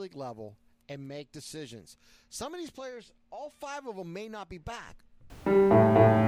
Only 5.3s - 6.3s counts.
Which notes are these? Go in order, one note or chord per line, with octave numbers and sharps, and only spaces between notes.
G3
A2
A2